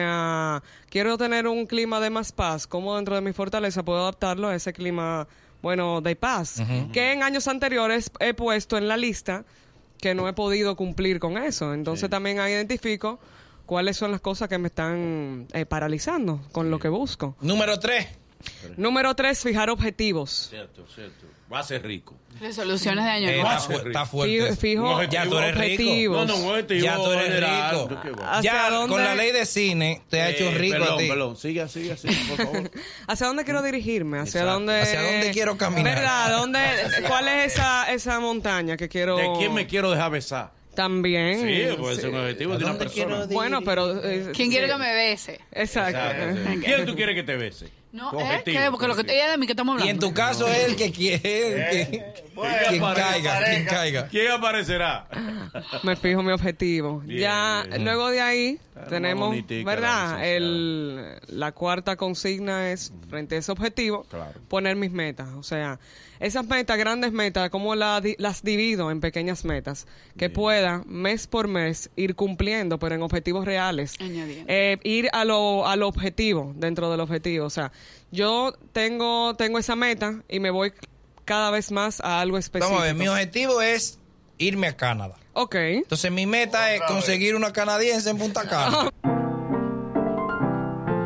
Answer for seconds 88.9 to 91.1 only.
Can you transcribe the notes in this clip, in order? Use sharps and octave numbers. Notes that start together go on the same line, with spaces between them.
C3 E3 A#3 F5
C3 G3 A#3
D3 G3 A#3 E5
E5
C6
F6
C3 E3 G3
A#2 F3 A3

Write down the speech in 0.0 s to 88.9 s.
a... Quiero tener un clima de más paz. ¿Cómo dentro de mi fortaleza puedo adaptarlo a ese clima bueno, Day Pass, que en años anteriores he puesto en la lista que no he podido cumplir con eso. Entonces también ahí identifico cuáles son las cosas que me están eh, paralizando con lo que busco. Número 3. Número tres, fijar objetivos. Cierto, cierto. Va a ser rico. Resoluciones de año Eh, nuevo. está, fu- está fuerte. Fijo, Ya tú eres rico. No, no, Ya tú eres general. rico. ¿Tú qué vas? ¿Hacia Ya dónde? con la ley de cine te ha hecho Eh, rico perdón, a ti. Perdón, sigue, sigue, sigue, por favor. ¿Hacia dónde quiero dirigirme? ¿Hacia Exacto. dónde? ¿Hacia dónde quiero caminar? ¿Verdad? ¿Dónde, ¿Cuál es esa, esa montaña que quiero...? ¿De quién me quiero dejar besar? También. Sí, puede ser un objetivo de una persona. Bueno, pero... eh, ¿Quién sí. quiere que me bese? Exacto. Exacto. ¿Quién tú quieres que te bese? No, Tu ¿eh? objetivo, ¿Qué? Porque lo que ella de mí que estamos Y hablando. en tu caso es el que quiere que, Bueno, quien caiga, quien caiga. ¿Quién aparecerá? Me fijo mi objetivo. Bien, ya, bien. luego de ahí tenemos, bonitica ¿verdad? El, la cuarta consigna es, frente a ese objetivo, Claro. poner mis metas. O sea, esas metas, grandes metas, como la las divido en pequeñas metas, que pueda mes por mes ir cumpliendo, pero en objetivos reales. Eh, ir a lo, al objetivo, dentro del objetivo. O sea, yo tengo, tengo esa meta y me voy cada vez más a algo específico. Vamos a ver, mi objetivo es irme a Canadá. Ok. Entonces mi meta es conseguir una canadiense en Punta Ah, Cana.